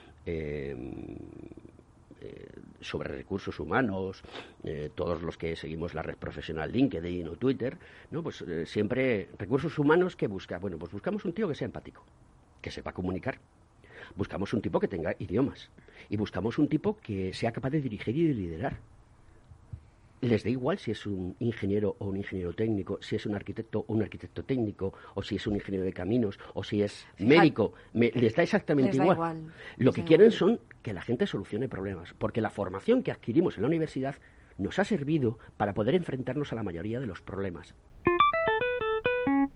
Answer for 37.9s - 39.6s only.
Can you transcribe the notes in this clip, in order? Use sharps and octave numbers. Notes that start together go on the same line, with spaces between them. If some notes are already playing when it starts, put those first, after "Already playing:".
F4
D6
E5
A4
B4
A4
B4
C#4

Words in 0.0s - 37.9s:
eh, sobre recursos humanos, todos los que seguimos la red profesional LinkedIn o Twitter, ¿no? Pues siempre recursos humanos que busca, bueno, pues buscamos un tío que sea empático, que sepa comunicar. buscamos un tipo que tenga idiomas y buscamos un tipo que sea capaz de dirigir y de liderar les da igual si es un ingeniero o un ingeniero técnico, si es un arquitecto o un arquitecto técnico, o si es un ingeniero de caminos, o si es médico. les da exactamente igual. Lo que quieren son que la gente solucione problemas, porque la formación que adquirimos en la universidad nos ha servido para poder enfrentarnos a la mayoría de los problemas,